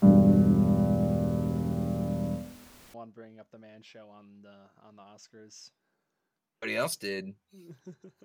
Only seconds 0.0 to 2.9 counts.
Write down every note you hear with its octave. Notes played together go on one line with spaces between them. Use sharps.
E1 G2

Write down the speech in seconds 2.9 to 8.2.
want to bring up the man show on the on the Oscars. Nobody else did.